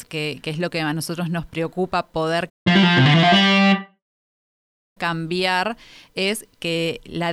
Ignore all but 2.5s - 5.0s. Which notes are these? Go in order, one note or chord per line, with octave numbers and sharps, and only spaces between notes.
F3
G3
F3
C3
D3
E3
F3
G3